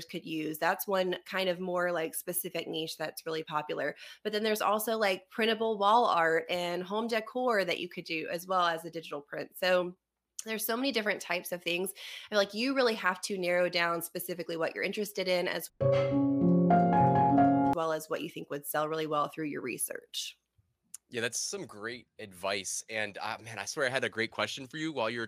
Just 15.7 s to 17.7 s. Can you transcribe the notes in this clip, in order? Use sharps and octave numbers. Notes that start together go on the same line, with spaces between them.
C3 C#5
C#4
F3
A#3 F5
G#5
C3
G#5
C#4
F5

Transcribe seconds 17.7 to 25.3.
well as what you think would sell really well through your research. Yeah, that's some great advice. And uh, man, I swear I had a great question for you while you were